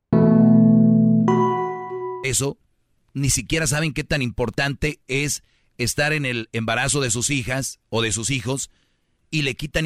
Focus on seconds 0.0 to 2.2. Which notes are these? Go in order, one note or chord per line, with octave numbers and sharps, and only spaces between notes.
B2 E3 A3
F#4 B5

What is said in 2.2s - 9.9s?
eso ni siquiera saben qué tan importante es estar en el embarazo de sus hijas o de sus hijos y le quitan